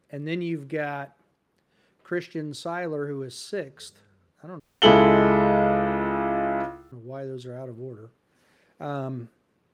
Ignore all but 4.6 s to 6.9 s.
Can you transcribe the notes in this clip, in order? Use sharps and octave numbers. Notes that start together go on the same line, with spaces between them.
C#2 G#3 E4 A4 F#7 G7